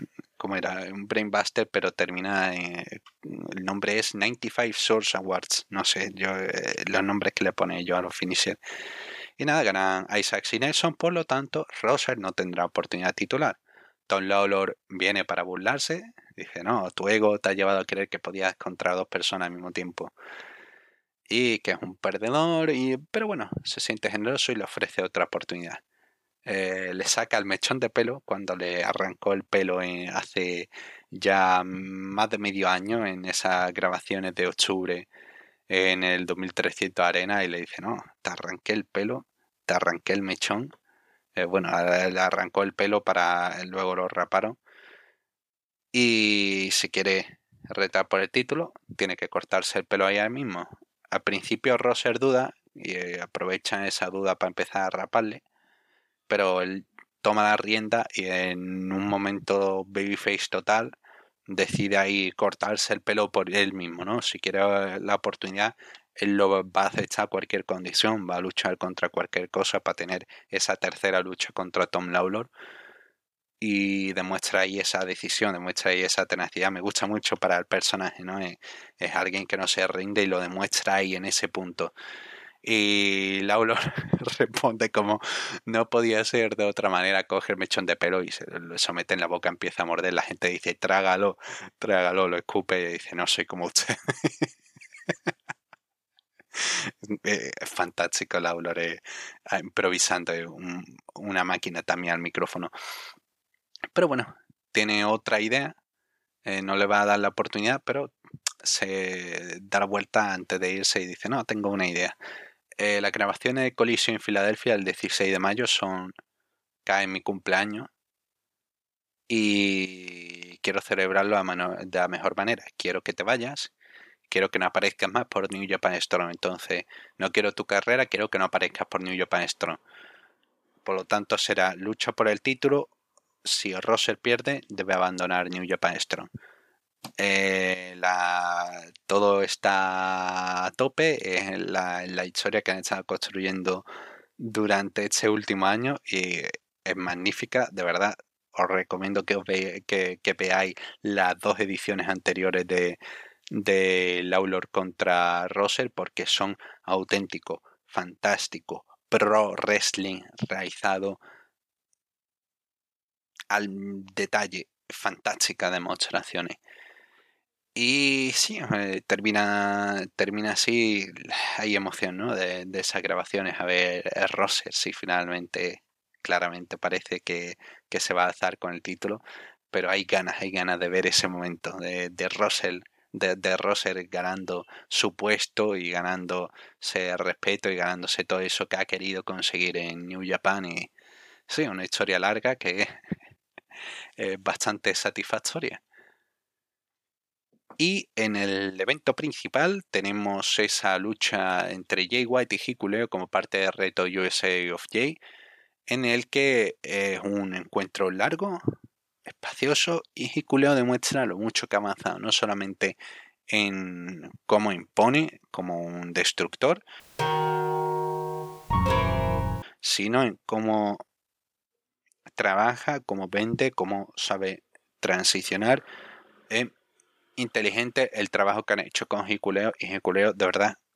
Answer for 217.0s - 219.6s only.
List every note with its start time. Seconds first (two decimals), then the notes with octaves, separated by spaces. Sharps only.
217.19 D#3 F#4
218.70 D#1 F#2 A#5 C#6
218.86 E3 A#4 C5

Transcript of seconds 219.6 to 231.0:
sino en cómo trabaja, cómo vende, cómo sabe transicionar. Es inteligente el trabajo que han hecho con Hikuleo y Hikuleo, de verdad,